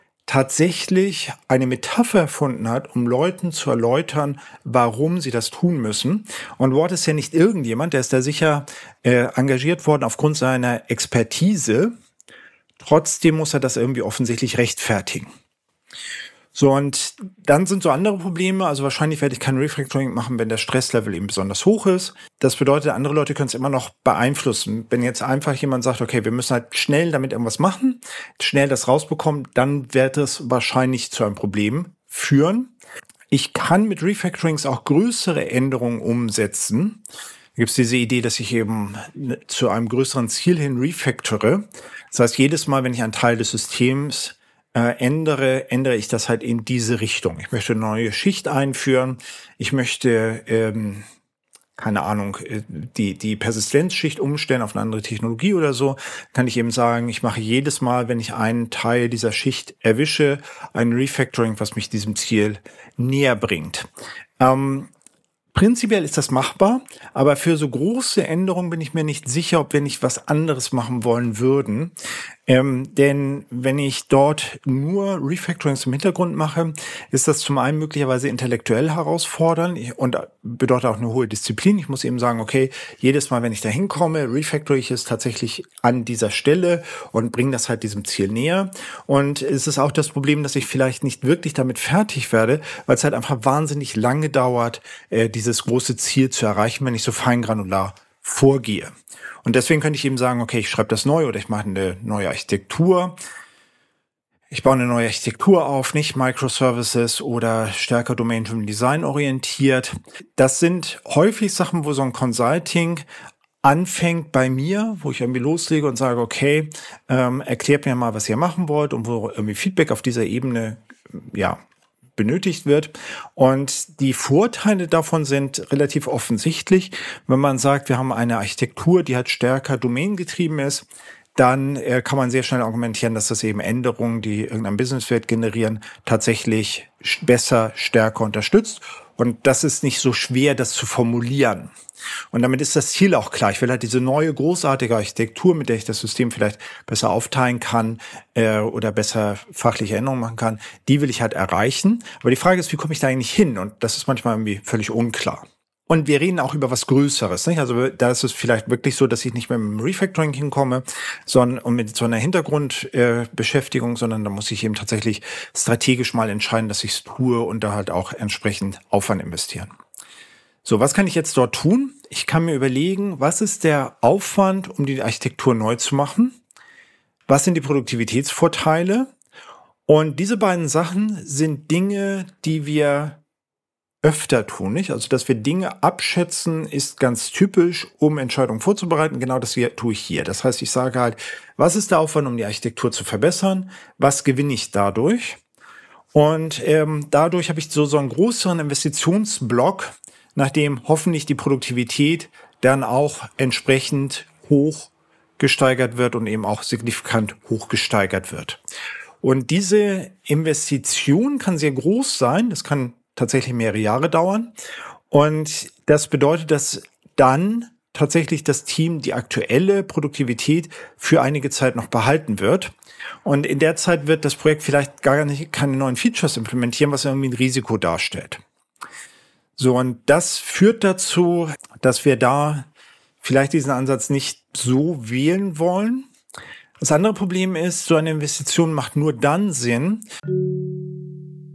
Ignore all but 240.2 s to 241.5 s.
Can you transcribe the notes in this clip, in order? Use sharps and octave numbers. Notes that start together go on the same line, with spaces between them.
D3 F#3 F#4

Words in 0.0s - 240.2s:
tatsächlich eine Metapher erfunden hat, um Leuten zu erläutern, warum sie das tun müssen. Und Ward ist ja nicht irgendjemand, der ist da sicher äh, engagiert worden aufgrund seiner Expertise. Trotzdem muss er das irgendwie offensichtlich rechtfertigen. So, und dann sind so andere Probleme. Also wahrscheinlich werde ich kein Refactoring machen, wenn der Stresslevel eben besonders hoch ist. Das bedeutet, andere Leute können es immer noch beeinflussen. Wenn jetzt einfach jemand sagt, okay, wir müssen halt schnell damit irgendwas machen, schnell das rausbekommen, dann wird es wahrscheinlich zu einem Problem führen. Ich kann mit Refactorings auch größere Änderungen umsetzen. Gibt es diese Idee, dass ich eben zu einem größeren Ziel hin refactore. Das heißt, jedes Mal, wenn ich einen Teil des Systems äh, ändere, ändere ich das halt in diese Richtung. Ich möchte eine neue Schicht einführen. Ich möchte, ähm, keine Ahnung, äh, die, die Persistenzschicht umstellen auf eine andere Technologie oder so. Kann ich eben sagen, ich mache jedes Mal, wenn ich einen Teil dieser Schicht erwische, ein Refactoring, was mich diesem Ziel näher bringt. Ähm, Prinzipiell ist das machbar, aber für so große Änderungen bin ich mir nicht sicher, ob wir nicht was anderes machen wollen würden. Ähm, denn wenn ich dort nur Refactorings im Hintergrund mache, ist das zum einen möglicherweise intellektuell herausfordernd und bedeutet auch eine hohe Disziplin. Ich muss eben sagen, okay, jedes Mal, wenn ich da hinkomme, refactor ich es tatsächlich an dieser Stelle und bringe das halt diesem Ziel näher. Und es ist auch das Problem, dass ich vielleicht nicht wirklich damit fertig werde, weil es halt einfach wahnsinnig lange dauert, äh, dieses große Ziel zu erreichen, wenn ich so feingranular vorgehe. Und deswegen könnte ich eben sagen, okay, ich schreibe das neu oder ich mache eine neue Architektur. Ich baue eine neue Architektur auf, nicht Microservices oder stärker Domain-Driven Design orientiert. Das sind häufig Sachen, wo so ein Consulting anfängt bei mir, wo ich irgendwie loslege und sage, okay, ähm, erklärt mir mal, was ihr machen wollt und wo irgendwie Feedback auf dieser Ebene ja benötigt wird. Und die Vorteile davon sind relativ offensichtlich. Wenn man sagt, wir haben eine Architektur, die halt stärker domaingetrieben ist, dann äh, kann man sehr schnell argumentieren, dass das eben Änderungen, die irgendein Businesswert generieren, tatsächlich besser, stärker unterstützt. Und das ist nicht so schwer, das zu formulieren. Und damit ist das Ziel auch klar. Ich will halt diese neue, großartige Architektur, mit der ich das System vielleicht besser aufteilen kann äh, oder besser fachliche Änderungen machen kann, die will ich halt erreichen. Aber die Frage ist, wie komme ich da eigentlich hin? Und das ist manchmal irgendwie völlig unklar. Und wir reden auch über was Größeres. Nicht? Also da ist es vielleicht wirklich so, dass ich nicht mehr mit dem Refactoring hinkomme, sondern und mit so einer Hintergrundbeschäftigung, äh, sondern da muss ich eben tatsächlich strategisch mal entscheiden, dass ich es tue und da halt auch entsprechend Aufwand investieren. So, was kann ich jetzt dort tun? Ich kann mir überlegen, was ist der Aufwand, um die Architektur neu zu machen? Was sind die Produktivitätsvorteile? Und diese beiden Sachen sind Dinge, die wir öfter tun, nicht? Also, dass wir Dinge abschätzen, ist ganz typisch, um Entscheidungen vorzubereiten. Genau das hier, tue ich hier. Das heißt, ich sage halt, was ist der Aufwand, um die Architektur zu verbessern? Was gewinne ich dadurch? Und ähm, dadurch habe ich so, so einen größeren Investitionsblock, nachdem hoffentlich die Produktivität dann auch entsprechend hoch gesteigert wird und eben auch signifikant hoch gesteigert wird. Und diese Investition kann sehr groß sein. Das kann tatsächlich mehrere Jahre dauern. Und das bedeutet, dass dann tatsächlich das Team die aktuelle Produktivität für einige Zeit noch behalten wird. Und in der Zeit wird das Projekt vielleicht gar nicht keine neuen Features implementieren, was irgendwie ein Risiko darstellt. So, und das führt dazu, dass wir da vielleicht diesen Ansatz nicht so wählen wollen. Das andere Problem ist, so eine Investition macht nur dann Sinn,